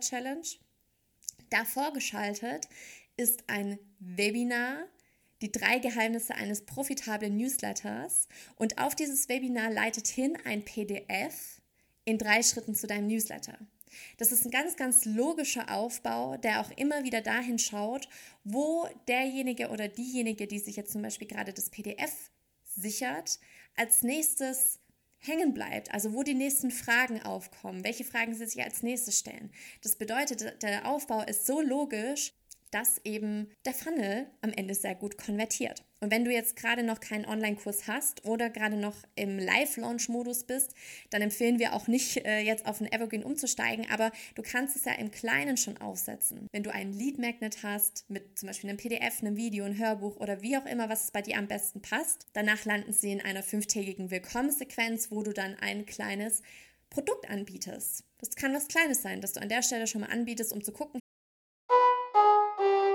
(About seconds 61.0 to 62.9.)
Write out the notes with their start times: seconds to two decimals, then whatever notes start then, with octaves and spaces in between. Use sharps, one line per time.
61.70 B4
62.15 G#4
62.59 G4